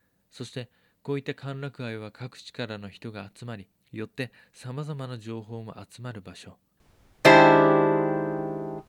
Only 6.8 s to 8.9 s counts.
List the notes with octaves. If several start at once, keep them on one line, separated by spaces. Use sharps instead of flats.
D#3 G#3 D4 E4 G4 C5